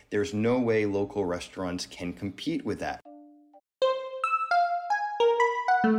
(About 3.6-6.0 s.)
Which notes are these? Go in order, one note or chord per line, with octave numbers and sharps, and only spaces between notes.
C5
E6
F5
G#5
A#4
B5
F#5
A3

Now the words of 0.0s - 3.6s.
There's no way local restaurants can compete with that.